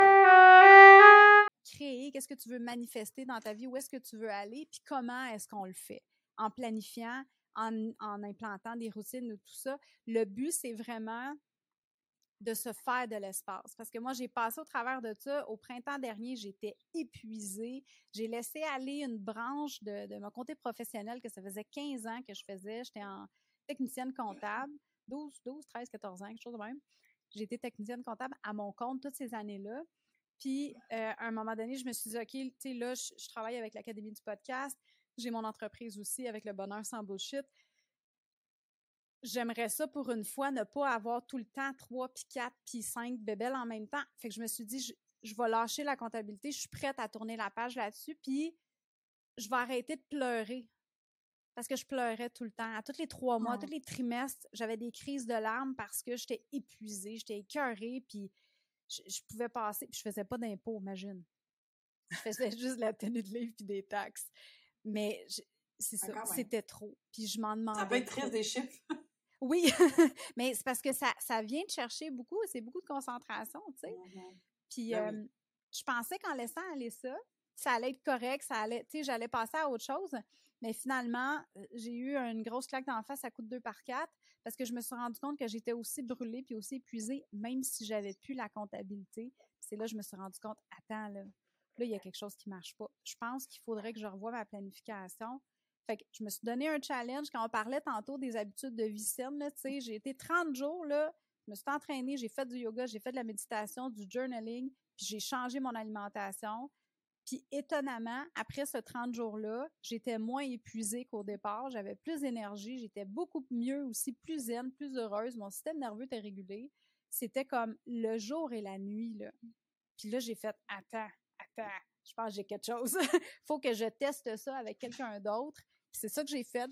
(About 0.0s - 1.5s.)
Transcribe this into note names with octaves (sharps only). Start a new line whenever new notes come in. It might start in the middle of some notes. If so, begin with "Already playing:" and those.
Already playing: G4
F#4
G4
G#4